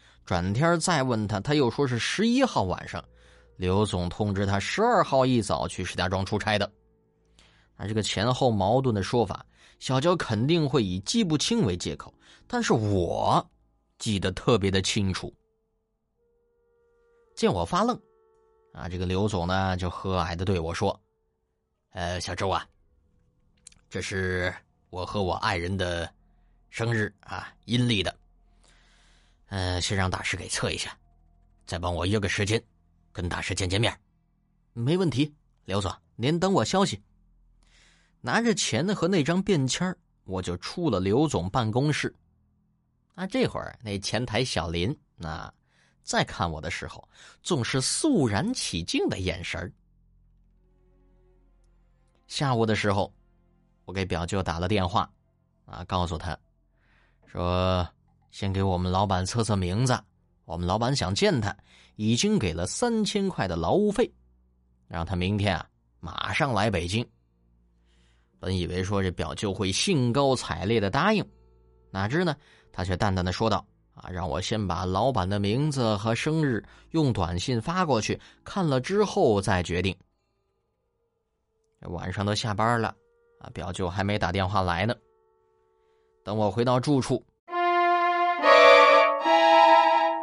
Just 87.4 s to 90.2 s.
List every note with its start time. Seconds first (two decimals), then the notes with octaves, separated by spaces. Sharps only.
87.52 F4
88.43 D4 B4 C#5 D#5 E5 D6
89.22 E4 G#5 A#5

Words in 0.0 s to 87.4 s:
转天再问他，他又说是十一号晚上，刘总通知他十二号一早去石家庄出差的，那这个前后矛盾的说法，小娇肯定会以记不清为借口，但是我。记得特别的清楚。见我发愣，啊，这个刘总呢就和蔼的对我说：“呃，小周啊，这是我和我爱人的生日啊，阴历的。呃，先让大师给测一下，再帮我约个时间，跟大师见见面。没问题，刘总，您等我消息。拿着钱和那张便签我就出了刘总办公室。”啊，这会儿那前台小林啊再看我的时候，总是肃然起敬的眼神下午的时候，我给表舅打了电话，啊，告诉他，说先给我们老板测测名字，我们老板想见他，已经给了三千块的劳务费，让他明天啊马上来北京。本以为说这表舅会兴高采烈的答应。哪知呢？他却淡淡的说道：“啊，让我先把老板的名字和生日用短信发过去，看了之后再决定。”晚上都下班了，啊，表舅还没打电话来呢。等我回到住处，